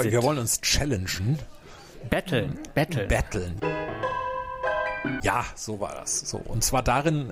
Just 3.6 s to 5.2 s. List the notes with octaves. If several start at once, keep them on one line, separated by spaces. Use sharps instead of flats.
D#3 G#4 B4 D#5 E7
A2
C5 B5 G#6
C5 D#5 E5 G#5 B5 G6
B6 D7
C3 F#6 C#7